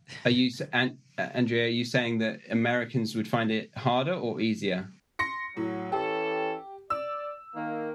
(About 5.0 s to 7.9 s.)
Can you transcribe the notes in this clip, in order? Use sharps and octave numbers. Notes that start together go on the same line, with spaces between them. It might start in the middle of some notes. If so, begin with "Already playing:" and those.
C6 A#6 C#7
A2 F#3
E3 C#4 G4 A4
D5 E6
D#3 A#3